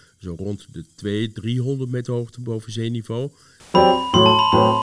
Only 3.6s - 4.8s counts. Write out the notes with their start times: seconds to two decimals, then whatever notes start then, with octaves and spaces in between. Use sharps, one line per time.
3.74 F#3 C4 G4 D5 B5
4.13 A2 F#3 A3 C6
4.26 A5
4.39 B5
4.52 A2 F#3 C4 E4 B4 B5